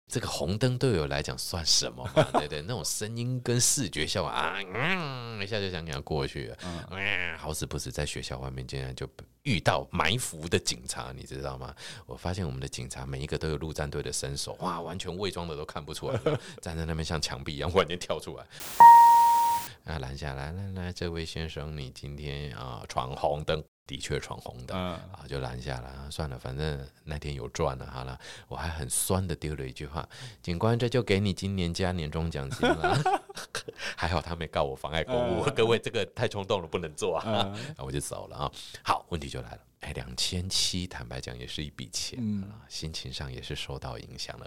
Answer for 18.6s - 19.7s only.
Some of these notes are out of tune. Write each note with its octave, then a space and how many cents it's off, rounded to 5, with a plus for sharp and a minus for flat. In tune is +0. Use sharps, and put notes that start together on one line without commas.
A#5 +5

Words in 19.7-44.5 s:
啊，拦下来，来来，这位先生，你今天啊闯红灯。的确闯红灯啊，就拦下了。算了，反正那天有赚了。好了，我还很酸的丢了一句话：“警官，这就给你今年加年终奖金了。”还好他没告我妨碍公务。各位，这个太冲动了，不能做啊！我就走了啊。好，问题就来了。哎，两千七，坦白讲也是一笔钱啊，心情上也是受到影响了。